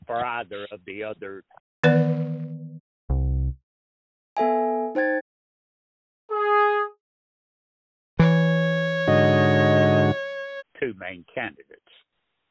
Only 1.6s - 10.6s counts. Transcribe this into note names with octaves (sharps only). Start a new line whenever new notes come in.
D#3 E3 B3 B4 D5
C2
B3 A4 E5 G#5
D#4 C5 G5 G#6 A6
G#4
E3 C#5
G#2 D3 F#4 D#5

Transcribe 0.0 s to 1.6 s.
for either of the other